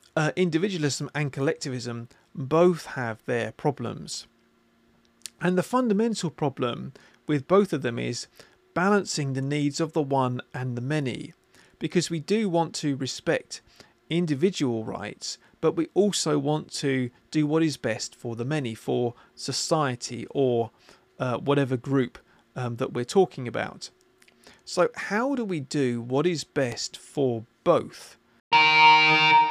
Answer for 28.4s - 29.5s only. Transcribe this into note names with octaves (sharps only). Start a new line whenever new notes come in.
D#3 A#4